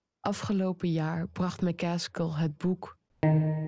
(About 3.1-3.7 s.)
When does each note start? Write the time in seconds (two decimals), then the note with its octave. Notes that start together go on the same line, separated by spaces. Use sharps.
3.23 D#3